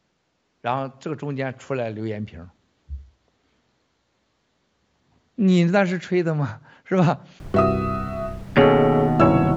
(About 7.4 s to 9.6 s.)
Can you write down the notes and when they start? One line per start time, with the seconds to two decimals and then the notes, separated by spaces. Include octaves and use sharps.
7.54 C2 G2 F#4 E5 D#6
8.57 D#2 B2 C#4 G#4 A4 C#5
9.20 F#1 C2 G2 E4 C#5 E6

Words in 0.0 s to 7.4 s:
然后这个中间出来刘延平，你那是吹的吗？是吧？